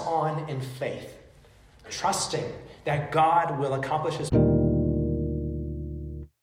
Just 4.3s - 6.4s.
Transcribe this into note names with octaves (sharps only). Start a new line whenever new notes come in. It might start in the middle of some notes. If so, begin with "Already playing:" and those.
D2 A#2 D#3 G3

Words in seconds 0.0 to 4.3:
on in faith, trusting that God will accomplish his